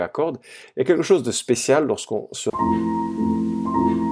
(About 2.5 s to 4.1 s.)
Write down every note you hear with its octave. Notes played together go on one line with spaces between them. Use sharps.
C6
F2 E3 A3 A#5
F2 E3 A3
C6
F2 E3 A3 A#5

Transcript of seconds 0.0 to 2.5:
accorde. Il y a quelque chose de spécial lorsqu'on se